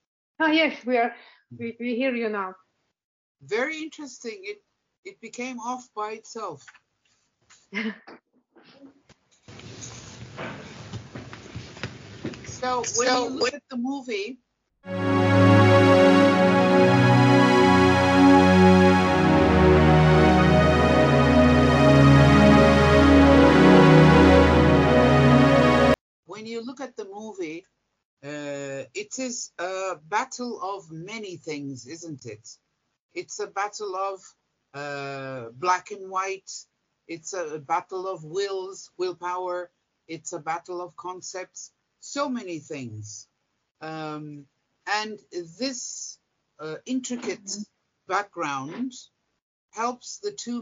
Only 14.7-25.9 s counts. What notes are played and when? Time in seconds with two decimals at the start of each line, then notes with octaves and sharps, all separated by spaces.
14.83 G#2 F#3 C#4 C#5
15.84 F#5
16.18 B2 F#3 C#4 G#5
16.86 B5
17.20 C#6
17.55 F#2 F#3 C#4 G#5
18.91 D#2 D#3 F#3
19.58 F#5
19.93 D#5
20.27 D#2 C#3 B3
20.95 D#5
21.62 D#2 C#3 G#3 C#4 D#5
22.98 D#2 D#3 F#3 C#4 B4
23.67 B4
24.34 D#2 C#3 B3 D#5
25.02 C#5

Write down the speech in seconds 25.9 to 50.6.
when you look at the movie, uh, it is a battle of many things, isn't it? It's a battle of uh, black and white. It's a battle of wills, willpower. It's a battle of concepts. So many things. Um, and this uh, intricate background helps the two